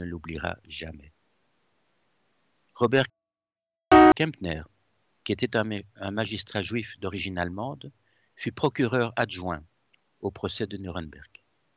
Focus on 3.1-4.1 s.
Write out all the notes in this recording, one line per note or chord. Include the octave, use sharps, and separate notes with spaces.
D#4 F#4